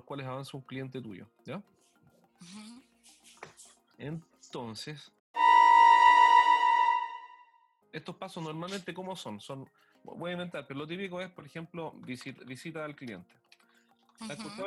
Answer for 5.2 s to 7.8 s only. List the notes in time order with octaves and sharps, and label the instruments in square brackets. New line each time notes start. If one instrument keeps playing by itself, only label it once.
[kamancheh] A#5 B5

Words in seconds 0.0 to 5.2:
cuales avanza un cliente tuyo. ¿Ya? Entonces,